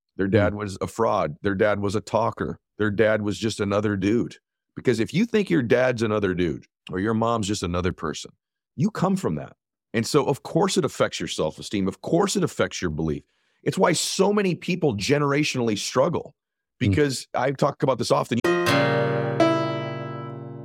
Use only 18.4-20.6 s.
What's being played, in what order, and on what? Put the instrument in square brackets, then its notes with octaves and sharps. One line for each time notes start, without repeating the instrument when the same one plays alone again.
[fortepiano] F3 [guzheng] D#5
[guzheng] A#2 C#3 G3
[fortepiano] E4